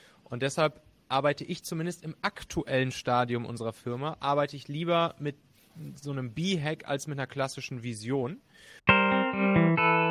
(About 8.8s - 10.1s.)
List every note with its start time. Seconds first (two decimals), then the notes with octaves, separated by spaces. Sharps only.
8.89 G3 A#4 C5
9.12 C4
9.33 G3
9.56 E3
9.77 E3 A4 B4